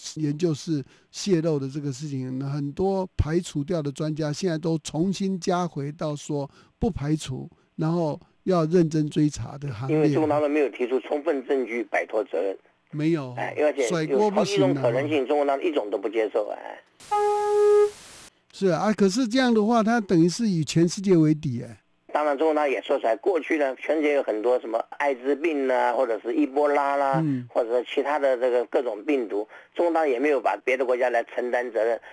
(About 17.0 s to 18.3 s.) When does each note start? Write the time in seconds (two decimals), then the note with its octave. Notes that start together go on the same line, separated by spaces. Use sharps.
17.11 G#4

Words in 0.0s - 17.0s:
研究室泄露的这个事情，很多排除掉的专家现在都重新加回到说不排除，然后要认真追查的行列因为中。国大陆没有提出充分证据摆脱责任，没有哎，而且甩锅不有好几种。可能性，中国大陆一种都不接受，哎。